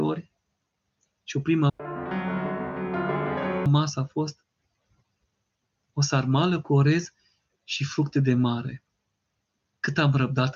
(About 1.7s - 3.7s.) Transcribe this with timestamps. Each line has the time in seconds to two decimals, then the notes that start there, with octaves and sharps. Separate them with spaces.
1.79 D3
1.85 F4
1.96 F2
2.06 F#4
2.11 F#3
2.27 G1 F#4
2.45 D3
2.60 F2
2.76 F#3
2.93 G1 F4
3.08 D3 G4
3.15 G#4
3.26 F2
3.37 F#3 C#5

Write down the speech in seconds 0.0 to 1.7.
ori și o primă